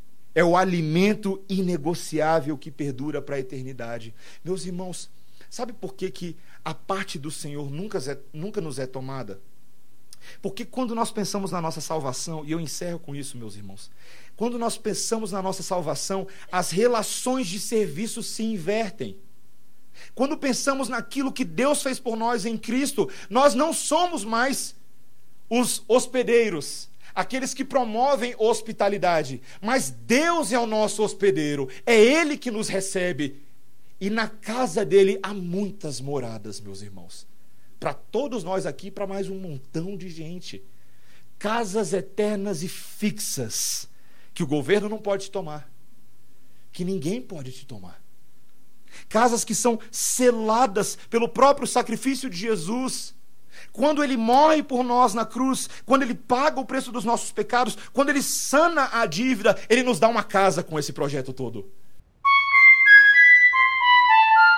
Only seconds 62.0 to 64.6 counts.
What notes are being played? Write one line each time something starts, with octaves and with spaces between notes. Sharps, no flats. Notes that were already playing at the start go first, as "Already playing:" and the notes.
C#6
C7
G#6
B6
C6
B5
A5
F6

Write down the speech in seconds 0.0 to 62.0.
é o alimento inegociável que perdura para a eternidade. Meus irmãos, sabe por que, que a parte do Senhor nunca, é, nunca nos é tomada? Porque quando nós pensamos na nossa salvação, e eu encerro com isso, meus irmãos, quando nós pensamos na nossa salvação, as relações de serviço se invertem. Quando pensamos naquilo que Deus fez por nós em Cristo, nós não somos mais os hospedeiros, aqueles que promovem hospitalidade. Mas Deus é o nosso hospedeiro, é Ele que nos recebe. E na casa dele há muitas moradas, meus irmãos. Para todos nós aqui, para mais um montão de gente. Casas eternas e fixas, que o governo não pode tomar, que ninguém pode te tomar. casas que são seladas pelo próprio sacrifício de Jesus. Quando ele morre por nós na cruz, quando ele paga o preço dos nossos pecados, quando ele sana a dívida, ele nos dá uma casa com esse projeto todo.